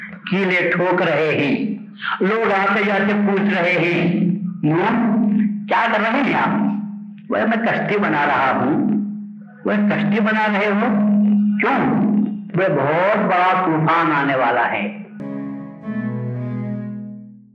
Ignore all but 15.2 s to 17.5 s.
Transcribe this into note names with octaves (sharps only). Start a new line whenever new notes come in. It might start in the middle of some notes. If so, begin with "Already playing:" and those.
Already playing: C#3 E3 G#3
B2 G#3 A3
G#3